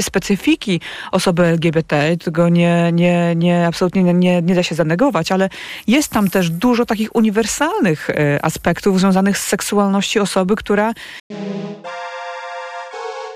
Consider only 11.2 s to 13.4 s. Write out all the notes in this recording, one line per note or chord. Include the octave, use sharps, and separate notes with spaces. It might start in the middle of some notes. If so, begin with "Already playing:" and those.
E3 G3 G#3
C5 F5 A5 A#5 D6 G#6
A4 A#4 C5 F#5 G#5 C#6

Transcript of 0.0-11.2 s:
specyfiki osoby LGBT, tego nie, nie, nie absolutnie nie, nie da się zanegować, ale jest tam też dużo takich uniwersalnych e, aspektów związanych z seksualnością osoby, która